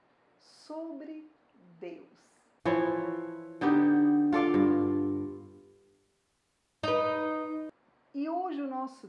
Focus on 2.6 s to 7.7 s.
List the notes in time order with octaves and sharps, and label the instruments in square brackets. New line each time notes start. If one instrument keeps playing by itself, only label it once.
[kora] E3 F3 E4 C#5
D3 B3 D#4 G4
F4 A4 D5 F5
G2
[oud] D#4 B4